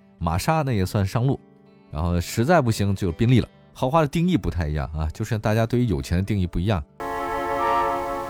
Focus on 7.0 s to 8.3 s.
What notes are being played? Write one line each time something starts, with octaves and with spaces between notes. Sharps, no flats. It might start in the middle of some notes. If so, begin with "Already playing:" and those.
Already playing: C#4 F4 A4 C#5
A#5 D6
C#6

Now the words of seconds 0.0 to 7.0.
玛莎那也算上路，然后实在不行就宾利了。豪华的定义不太一样啊，就是大家对于有钱的定义不一样。